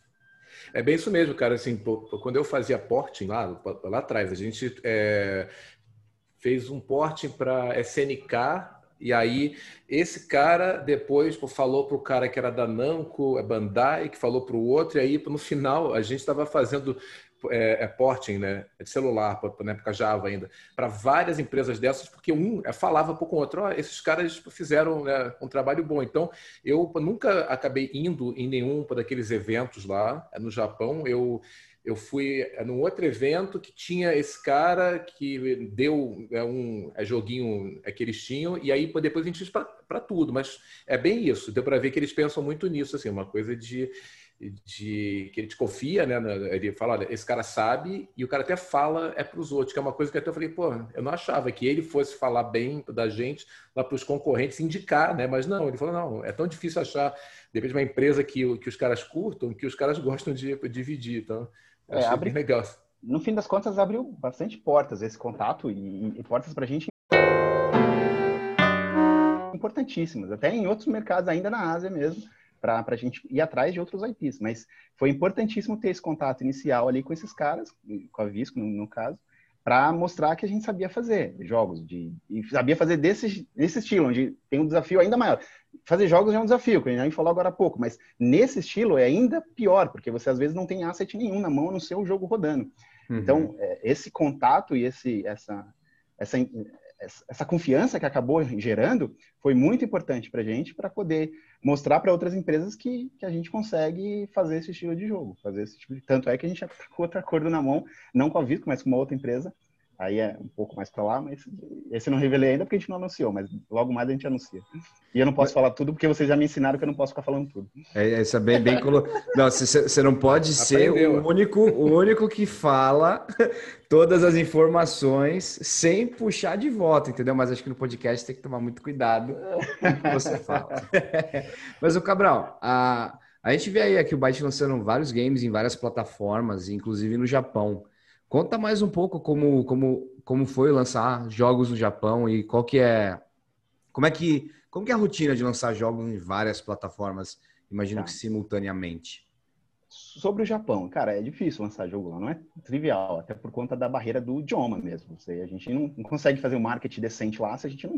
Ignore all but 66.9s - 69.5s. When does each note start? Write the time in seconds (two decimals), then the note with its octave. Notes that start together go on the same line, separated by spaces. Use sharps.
67.12 G1 D#2 F#4 C5
67.73 B2 A3 A#3 G4
68.59 F#2 D4 D#5
68.93 F#3 D#4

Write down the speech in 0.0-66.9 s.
é bem isso mesmo, cara. Assim, quando eu fazia porting lá, lá atrás, a gente é, fez um porting para SNK e aí, esse cara depois falou para o cara que era da Namco, é Bandai, que falou para o outro, e aí no final a gente estava fazendo é, é, porting, né, de celular, na época Java ainda, para várias empresas dessas, porque um é, falava com o outro, oh, esses caras fizeram né, um trabalho bom. Então, eu nunca acabei indo em nenhum daqueles eventos lá no Japão. Eu eu fui num outro evento que tinha esse cara que deu é, um é, joguinho é, que eles tinham, e aí depois a gente fez para tudo, mas é bem isso, deu para ver que eles pensam muito nisso, assim, uma coisa de, de que ele te confia, né? Ele fala, olha, esse cara sabe, e o cara até fala é para os outros, que é uma coisa que até eu falei, pô, eu não achava que ele fosse falar bem da gente lá para os concorrentes, indicar, né? Mas não, ele falou, não, é tão difícil achar, depende de uma empresa que, que os caras curtam, que os caras gostam de dividir, então. É, abre, legal. No fim das contas, abriu bastante portas esse contato e, e portas para a gente